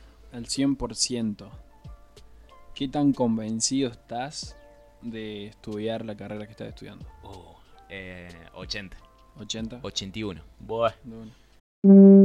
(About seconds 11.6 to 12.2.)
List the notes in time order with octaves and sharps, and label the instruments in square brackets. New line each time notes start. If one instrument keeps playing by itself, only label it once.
[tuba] G3